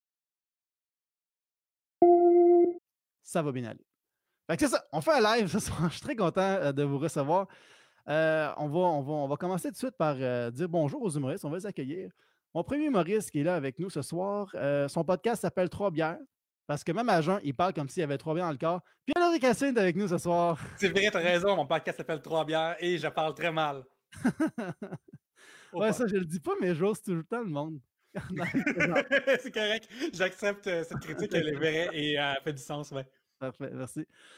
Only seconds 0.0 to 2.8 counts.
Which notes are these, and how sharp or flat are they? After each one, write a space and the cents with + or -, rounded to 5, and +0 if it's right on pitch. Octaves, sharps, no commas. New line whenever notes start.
F4 -5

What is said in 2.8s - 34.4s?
ça va bien aller. Fait que c'est ça, on fait un live ce soir. Je suis très content euh, de vous recevoir. Euh, on, va, on, va, on va commencer tout de suite par dire bonjour aux humoristes. On va les accueillir. Mon premier humoriste qui est là avec nous ce soir, son podcast s'appelle Trois bières. Parce que même à jeun, il parle comme s'il y avait trois bières dans le corps. Puis Henri Cassine est avec nous ce soir. C'est vrai, t'as raison. Mon podcast s'appelle Trois bières et je parle très mal. ouais, ça, je le dis pas, mais j'ose tout le temps le monde. c'est correct. J'accepte euh, cette critique, elle est vraie et euh, elle fait du sens, ouais. Parfait, merci.